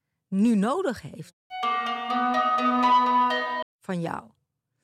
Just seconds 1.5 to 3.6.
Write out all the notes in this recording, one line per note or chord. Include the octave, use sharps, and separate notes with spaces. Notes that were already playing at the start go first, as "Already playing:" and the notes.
Already playing: F#5
A#3
A#3
B3
D#4
B3
B3 B5
B3
D#4